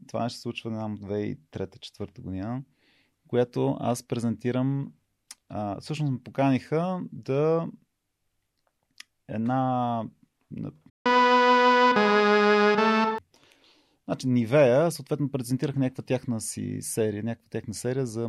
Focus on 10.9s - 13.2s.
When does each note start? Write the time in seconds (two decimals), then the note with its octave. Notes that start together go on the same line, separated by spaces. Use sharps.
11.06 B3
11.96 G#3
12.78 A3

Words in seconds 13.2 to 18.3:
Значи Нивея, съответно презентирах някаква тяхна си серия, някаква тяхна серия за